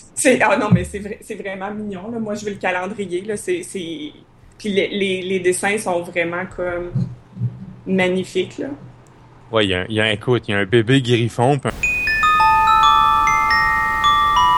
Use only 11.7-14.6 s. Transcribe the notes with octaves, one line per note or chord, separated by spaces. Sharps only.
D#7
A6
D#6
A5
E6
D6
C7
A#6
D6
B5